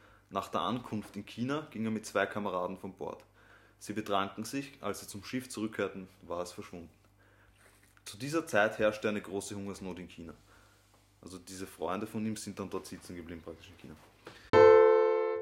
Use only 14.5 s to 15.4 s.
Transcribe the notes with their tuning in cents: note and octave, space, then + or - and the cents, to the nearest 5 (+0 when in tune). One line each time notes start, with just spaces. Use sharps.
F4 +10 A4 +0 C5 -40